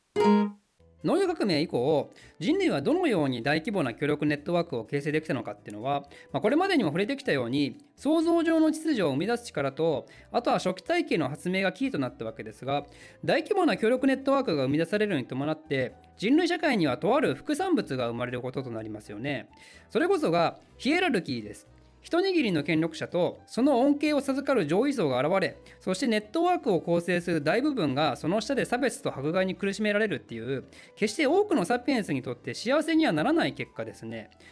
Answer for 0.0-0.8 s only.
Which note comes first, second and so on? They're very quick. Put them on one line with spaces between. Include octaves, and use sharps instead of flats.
G#4 A#4 G#3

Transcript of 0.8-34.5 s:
農業革命以降、人類はどのように大規模な協力ネットワークを形成できたのかっていうのは、まあ、これまでにも触れてきたように、創造上の秩序を生み出す力と、あとは初期体系の発明がキーとなったわけですが、大規模な協力ネットワークが生み出されるに伴って、人類社会にはとある副産物が生まれることとなりますよね。それこそがヒエラルキーです。一握りの権力者とその恩恵を授かる上位層が現れそしてネットワークを構成する大部分がその下で差別と迫害に苦しめられるっていう決して多くのサピエンスにとって幸せにはならない結果ですね。